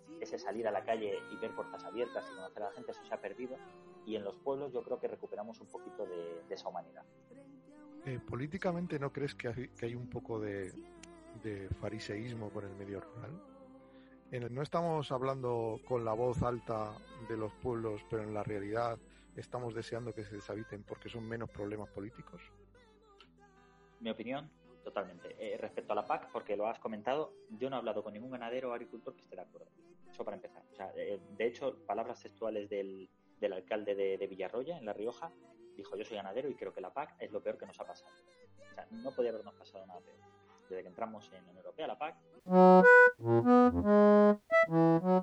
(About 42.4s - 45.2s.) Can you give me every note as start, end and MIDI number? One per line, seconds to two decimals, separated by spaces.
42.48 42.80 54
42.83 43.06 71
43.21 43.39 46
43.44 43.67 59
43.67 43.79 41
43.82 44.30 56
44.53 44.63 76
44.69 44.97 52
45.01 45.18 54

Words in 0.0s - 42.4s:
ese salir a la calle y ver puertas abiertas y conocer a la gente, eso se ha perdido. Y en los pueblos yo creo que recuperamos un poquito de esa humanidad. Eh, políticamente no crees que hay, un poco de, fariseísmo con el medio rural? no estamos hablando con la voz alta de los pueblos, pero en la realidad estamos deseando que se deshabiten porque son menos problemas políticos. Mi opinión, totalmente. Eh, respecto a la PAC, porque lo has comentado, yo no he hablado con ningún ganadero o agricultor que esté de acuerdo. Eso para empezar. Eh, de hecho, palabras textuales del, alcalde de, de Villarroya, en La Rioja, dijo yo soy ganadero y creo que la PAC es lo peor que nos ha pasado. O sea, no podía habernos pasado nada peor. Desde que entramos en la Unión Europea, la PAC,